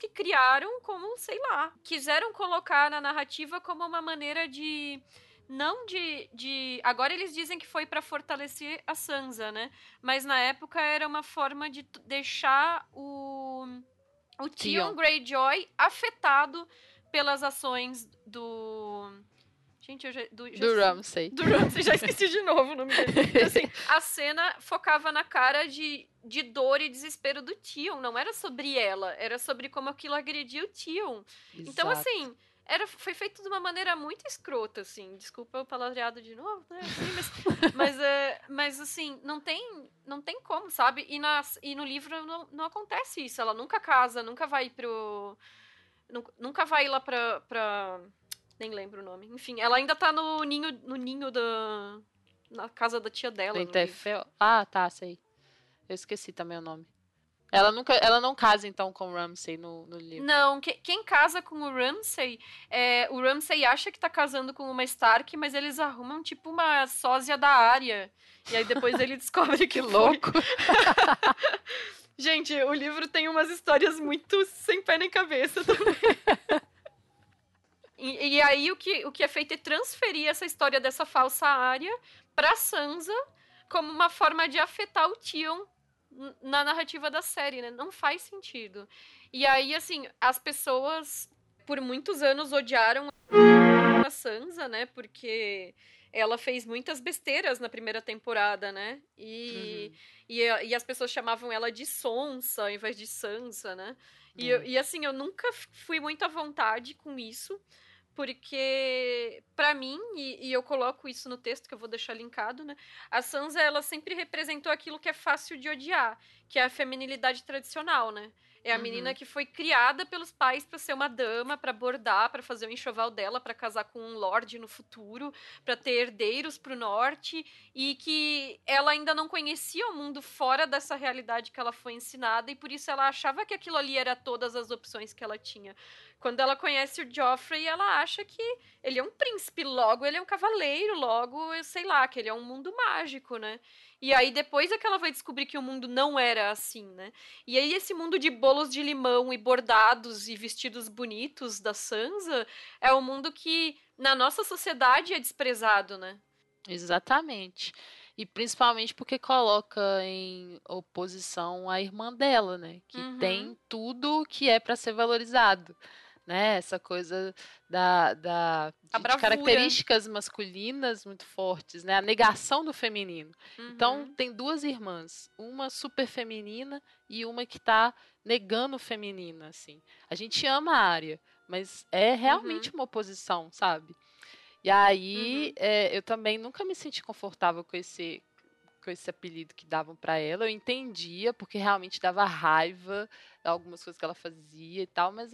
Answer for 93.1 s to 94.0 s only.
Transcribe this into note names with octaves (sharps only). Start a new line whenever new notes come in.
F3 A#3 C#4 G#4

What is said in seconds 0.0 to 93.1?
que criaram como, sei lá, quiseram colocar na narrativa como uma maneira de não de, de agora eles dizem que foi para fortalecer a Sansa, né? Mas na época era uma forma de deixar o o Theon Greyjoy afetado pelas ações do Gente, eu já. Do, já, do Ramsey. Do Ramsey, já esqueci de novo o nome dele. Assim, a cena focava na cara de, de dor e desespero do Tion. Não era sobre ela, era sobre como aquilo agredia o Tion. Então, assim. Era, foi feito de uma maneira muito escrota, assim. Desculpa o palavreado de novo, né? Assim, mas, mas, é, mas, assim, não tem, não tem como, sabe? E, nas, e no livro não, não acontece isso. Ela nunca casa, nunca vai pro. Nunca vai lá pra, pra nem lembro o nome. Enfim, ela ainda tá no ninho, no ninho da. Na casa da tia dela. Ah, tá, sei. Eu esqueci também o nome. Ela nunca, ela não casa então com o Ramsay no, no livro. Não, que, quem casa com o Ramsay, é, o Ramsay acha que tá casando com uma Stark, mas eles arrumam tipo uma sósia da área. E aí depois ele descobre que, que louco. Gente, o livro tem umas histórias muito sem pé nem cabeça também. E, e, aí o que, o que é feito é transferir essa história dessa falsa área pra Sansa como uma forma de afetar o Tion na narrativa da série, né? Não faz sentido. E aí, assim, as pessoas por muitos anos odiaram